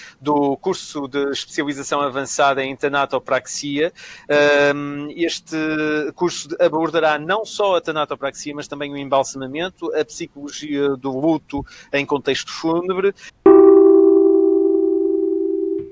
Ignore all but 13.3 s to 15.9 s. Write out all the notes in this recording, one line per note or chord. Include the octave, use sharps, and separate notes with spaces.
E4 F#4 G4